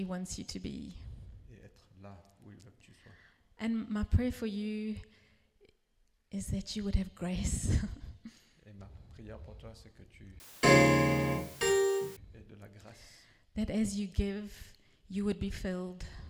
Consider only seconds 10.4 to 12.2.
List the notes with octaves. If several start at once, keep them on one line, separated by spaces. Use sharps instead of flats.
D#2 C#3 F3 G#3 F4 G#4
G4 A#4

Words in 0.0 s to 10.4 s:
wants you to be. et être là où il veut que tu sois. And my prayer for you is that you would have grace, Et ma prière pour toi, c'est que tu